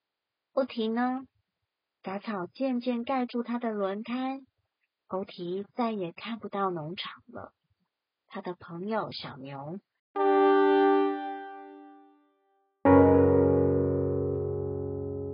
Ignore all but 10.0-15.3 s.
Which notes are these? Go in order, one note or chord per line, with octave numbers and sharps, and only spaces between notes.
D4 G4
C#2 F#2 C#4 A#4 B4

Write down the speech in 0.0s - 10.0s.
欧提呢？杂草渐渐盖住他的轮胎，欧提再也看不到农场了。他的朋友小牛